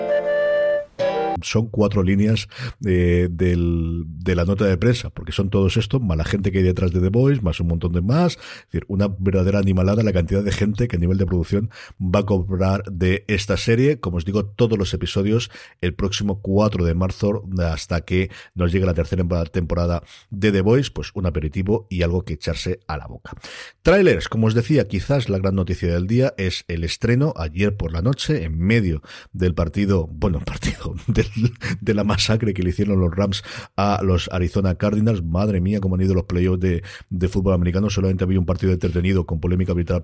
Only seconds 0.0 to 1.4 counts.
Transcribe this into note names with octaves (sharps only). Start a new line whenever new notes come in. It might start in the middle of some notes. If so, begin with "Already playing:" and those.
Already playing: A#2 F3 A3 D4
D5
D5
E3 G3 C#4 G4 C#5
A#4